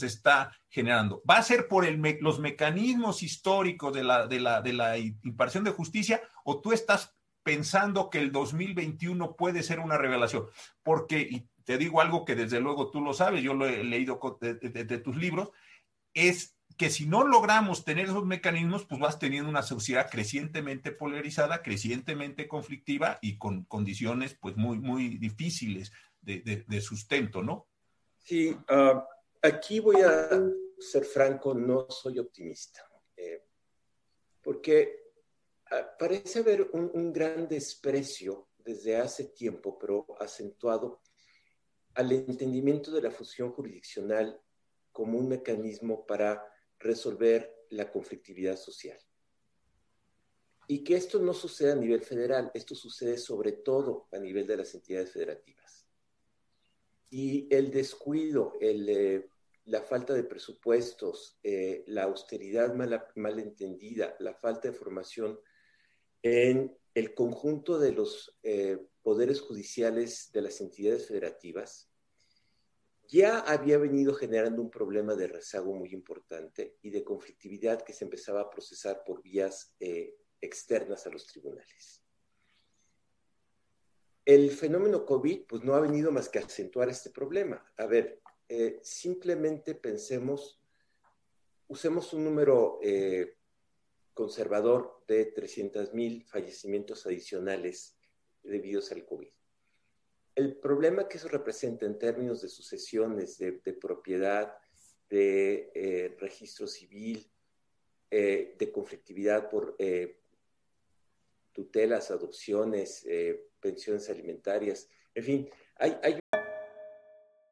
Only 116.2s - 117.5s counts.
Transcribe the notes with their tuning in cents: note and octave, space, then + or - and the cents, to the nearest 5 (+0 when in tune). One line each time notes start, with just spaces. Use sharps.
G#4 +35 D#5 +0